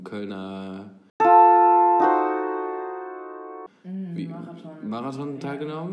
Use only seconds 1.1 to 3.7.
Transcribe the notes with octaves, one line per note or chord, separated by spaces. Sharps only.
F4 A4
D#4 F#4 C5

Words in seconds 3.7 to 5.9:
wie, Marathon. Marathon teilgenommen.